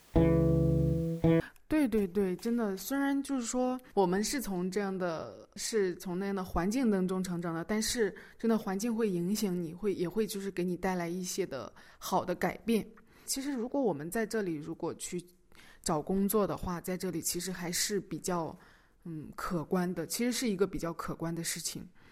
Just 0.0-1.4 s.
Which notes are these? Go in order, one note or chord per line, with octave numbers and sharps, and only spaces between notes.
C#2 C#3 E3
E3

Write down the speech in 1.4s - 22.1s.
对对对，真的。虽然就是说，我们是从这样的，是从那样的环境当中成长的，但是真的环境会影响你，会也会就是给你带来一些的好的改变。其实，如果我们在这里如果去找工作的话，在这里其实还是比较嗯可观的，其实是一个比较可观的事情。